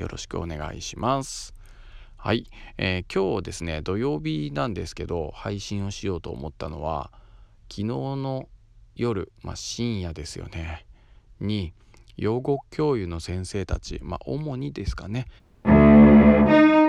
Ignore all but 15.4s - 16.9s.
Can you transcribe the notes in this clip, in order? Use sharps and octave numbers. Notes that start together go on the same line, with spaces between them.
D2
D#4